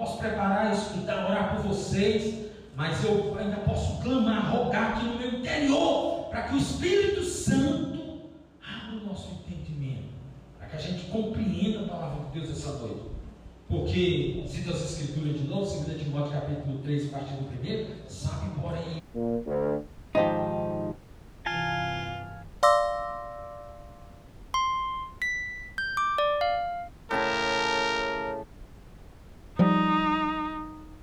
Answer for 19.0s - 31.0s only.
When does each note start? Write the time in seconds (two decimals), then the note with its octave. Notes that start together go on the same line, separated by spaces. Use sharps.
19.15 A#2
19.46 D2
20.15 G#2 D#3 F3 D#4 G4
21.46 G2 C3 E3 F4 F5 G#5 A5
22.63 D5 F5 C6 D6 E6 A#6
24.54 C6
25.22 B6
25.78 G6
25.97 D6
26.18 D5
26.41 F5
27.11 A2 C#3 A#4 A5
29.59 F3 G3 D#4